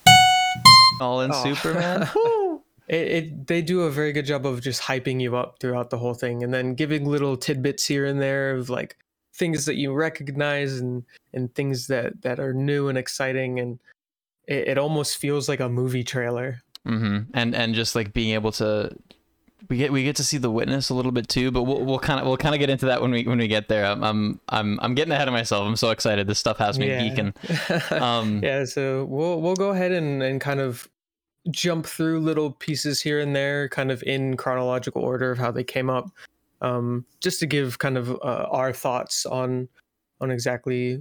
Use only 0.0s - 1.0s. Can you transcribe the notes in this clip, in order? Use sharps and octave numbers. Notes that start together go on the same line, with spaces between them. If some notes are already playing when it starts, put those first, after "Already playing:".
F#5
C6